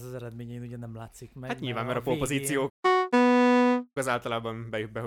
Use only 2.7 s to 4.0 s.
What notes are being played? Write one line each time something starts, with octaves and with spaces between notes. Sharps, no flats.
F#4
B3